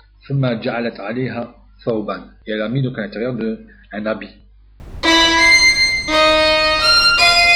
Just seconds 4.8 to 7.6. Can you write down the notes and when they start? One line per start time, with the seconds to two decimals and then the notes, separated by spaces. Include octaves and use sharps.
5.03 E4 B5
5.38 C7
6.08 D#4 D#5
6.80 F6
7.17 F5 D#7